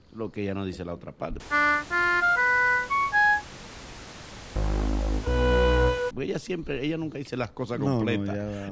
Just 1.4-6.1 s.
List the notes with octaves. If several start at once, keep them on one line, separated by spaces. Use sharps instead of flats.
D4
F4
F5
B4
C#6
G#5
G#1
B1 B4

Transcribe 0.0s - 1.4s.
Lo que ella no dice la otra parte.